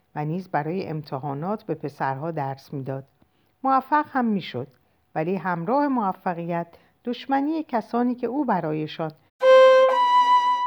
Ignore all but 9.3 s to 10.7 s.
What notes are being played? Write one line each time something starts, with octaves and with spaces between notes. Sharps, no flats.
C5
B5